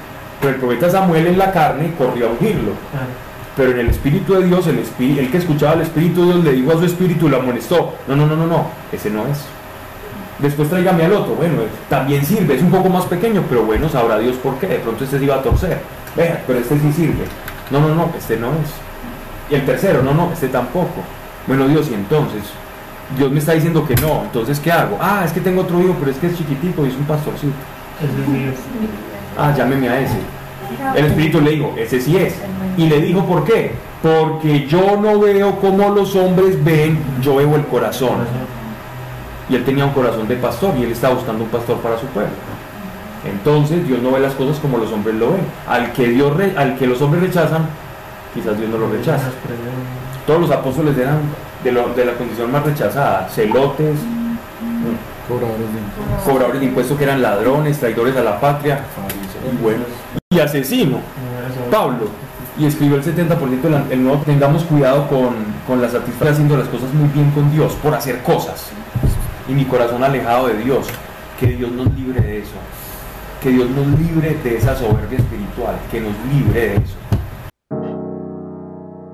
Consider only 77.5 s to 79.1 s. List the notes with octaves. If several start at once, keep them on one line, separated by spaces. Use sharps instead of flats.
F#2 D#3 F#3 A3